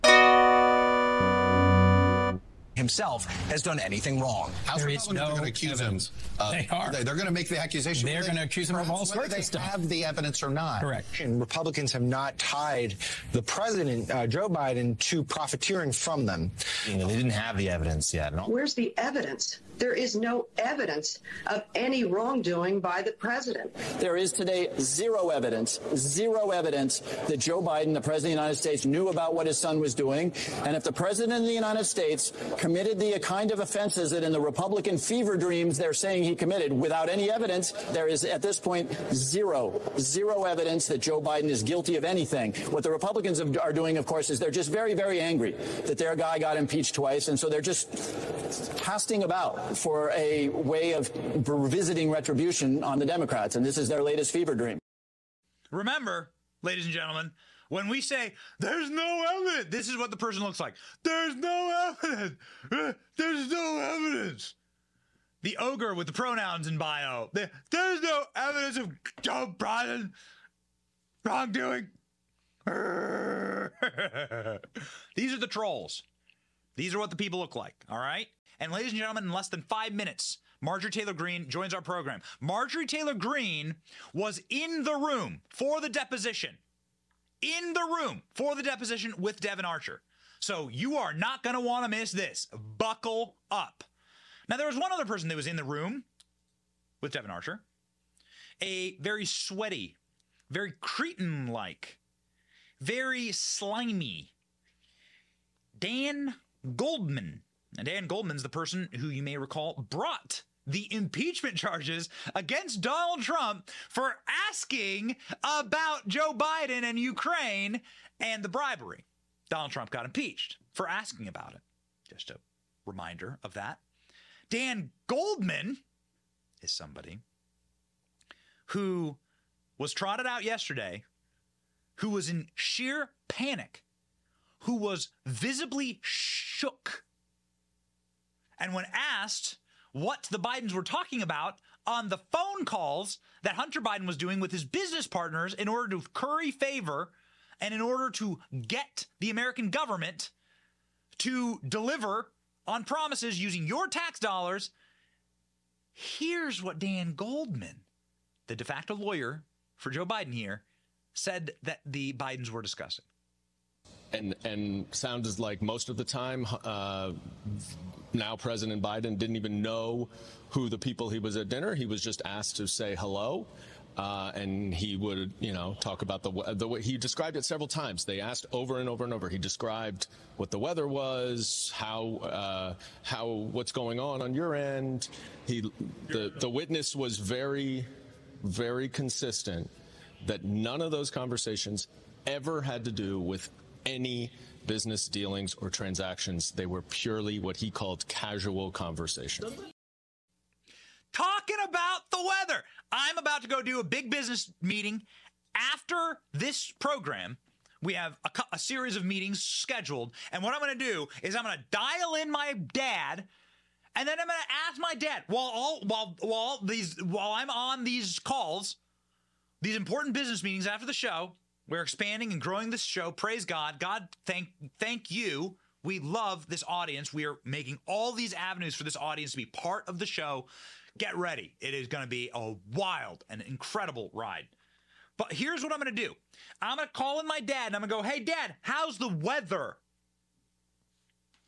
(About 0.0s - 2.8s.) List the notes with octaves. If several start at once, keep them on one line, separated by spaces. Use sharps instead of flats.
B3 F#4 D5 D#5
F#2